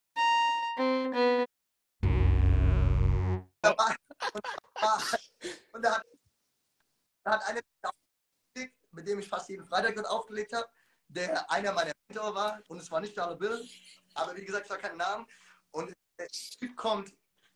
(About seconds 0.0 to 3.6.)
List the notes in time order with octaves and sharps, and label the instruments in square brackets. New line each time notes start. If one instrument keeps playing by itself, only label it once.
[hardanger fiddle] A#5
C4
B3
[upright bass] F1 C2 [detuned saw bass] F#2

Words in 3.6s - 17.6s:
Da und, war, und da hat, da hat einer mit dem ich fast jeden Freitag dort aufgelegt habe, der einer meiner Mentor war. Und es war nicht Dollar Bill, aber wie gesagt, es war kein Namen. Und der Typ kommt